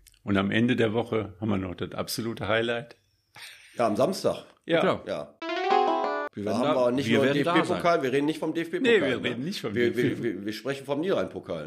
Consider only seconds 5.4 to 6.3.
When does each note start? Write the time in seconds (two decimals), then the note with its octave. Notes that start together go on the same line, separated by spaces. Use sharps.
5.42 E4
5.49 F4
5.56 F#4
5.64 G4
5.70 C4 F#4 G#4
5.87 E4
6.04 D4